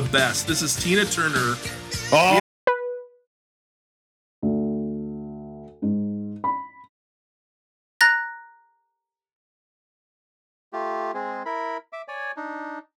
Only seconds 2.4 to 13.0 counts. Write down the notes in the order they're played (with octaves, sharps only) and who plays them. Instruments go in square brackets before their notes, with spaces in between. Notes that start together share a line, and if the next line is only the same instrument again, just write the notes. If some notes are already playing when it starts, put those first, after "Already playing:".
[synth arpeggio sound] B4
[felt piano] D2
G#2
B5
[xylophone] A#5 F#6 A6 A#6
[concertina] A3 F4 G4
G#3 C4 G#4
E4 A#4 B5
E5 D6
C#5 D5 G#5
D4 D#4